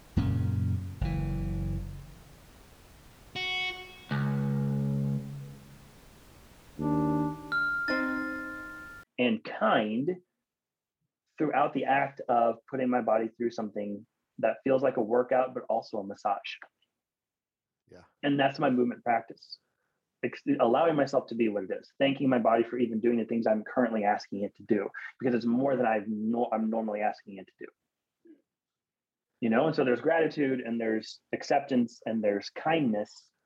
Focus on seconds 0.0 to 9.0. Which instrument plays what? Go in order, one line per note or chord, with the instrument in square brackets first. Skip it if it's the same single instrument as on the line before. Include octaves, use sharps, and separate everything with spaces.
[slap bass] F#2 A#2 C#3 C#4
F#1 E3
[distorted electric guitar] F#4
[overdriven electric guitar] C#2
[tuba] D#2 [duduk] D4
[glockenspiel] F6
[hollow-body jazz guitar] C4 D#4 [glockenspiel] A6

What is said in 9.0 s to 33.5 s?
and kind throughout the act of putting my body through something that feels like a workout, but also a massage. Yeah. And that's my movement practice ex- allowing myself to be what it is, thanking my body for even doing the things I'm currently asking it to do, because it's more than I've no, I'm normally asking it to do. You know, and so there's gratitude and there's acceptance and there's kindness,